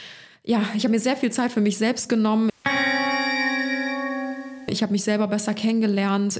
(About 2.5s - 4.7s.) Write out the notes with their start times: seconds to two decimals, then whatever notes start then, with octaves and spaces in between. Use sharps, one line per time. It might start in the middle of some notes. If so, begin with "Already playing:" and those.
2.66 C4 C#4 A#6 D7